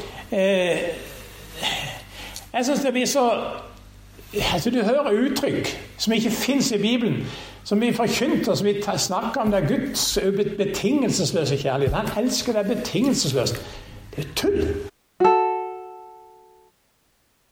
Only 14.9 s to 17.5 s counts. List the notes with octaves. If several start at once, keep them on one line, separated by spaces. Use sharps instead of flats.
F#4 A4